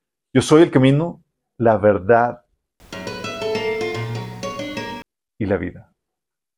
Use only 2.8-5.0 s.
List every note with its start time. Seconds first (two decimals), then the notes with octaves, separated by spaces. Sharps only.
2.92 F#2
3.07 B4
3.24 E5
3.41 A4
3.55 A#3
3.81 F4
3.94 A#2
4.15 F#3
4.43 C#5
4.59 D4
4.77 A#3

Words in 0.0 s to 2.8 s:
yo soy el camino, la verdad